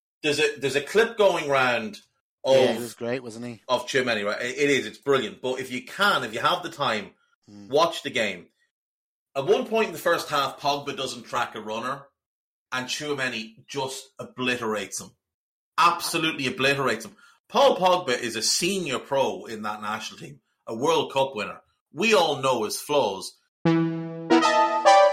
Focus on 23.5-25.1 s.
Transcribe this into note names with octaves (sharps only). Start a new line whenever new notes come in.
E3
B3 E4 A#4
D#5 E5 A5
C#5 D5 G5 B5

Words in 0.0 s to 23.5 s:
there's a there's a clip going round of, yeah, he was great, wasn't he? Of Tchouameni, right? It is. It's brilliant. But if you can, if you have the time, mm. watch the game. At one point in the first half, Pogba doesn't track a runner, and Tchouameni just obliterates him. Absolutely obliterates him. Paul Pogba is a senior pro in that national team, a World Cup winner. We all know his flaws,